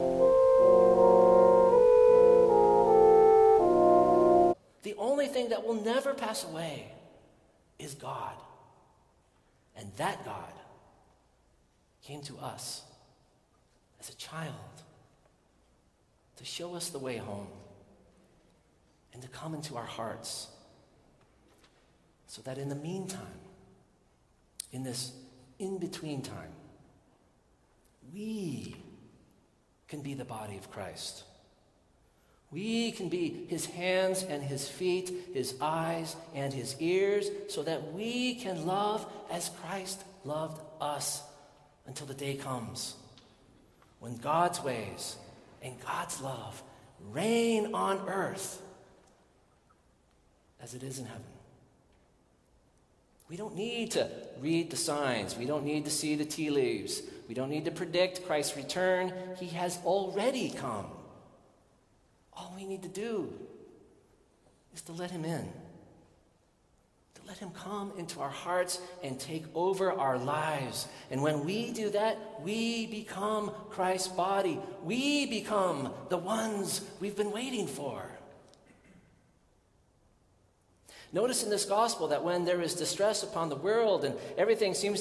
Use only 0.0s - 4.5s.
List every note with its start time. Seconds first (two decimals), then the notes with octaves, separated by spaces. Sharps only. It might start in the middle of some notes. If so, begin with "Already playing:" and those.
Already playing: C3 F3
0.19 A#4 C5
0.57 A#2 F#3
0.94 A#4 C5
1.70 A4 B4
2.08 A#2 F3
2.46 G#4 A#4
2.84 G4 A4
3.60 B2 F#3 D#4 F4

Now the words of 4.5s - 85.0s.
the only thing that will never pass away is God. And that God came to us as a child to show us the way home and to come into our hearts. So that in the meantime, in this in between time, we can be the body of Christ. We can be his hands and his feet, his eyes and his ears, so that we can love as Christ loved us until the day comes when God's ways and God's love reign on earth as it is in heaven. We don't need to read the signs. We don't need to see the tea leaves. We don't need to predict Christ's return. He has already come. All we need to do is to let Him in, to let Him come into our hearts and take over our lives. And when we do that, we become Christ's body. We become the ones we've been waiting for. Notice in this gospel that when there is distress upon the world and everything seems